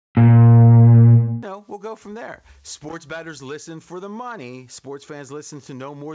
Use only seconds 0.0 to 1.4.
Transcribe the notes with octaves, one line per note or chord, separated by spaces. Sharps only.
A#2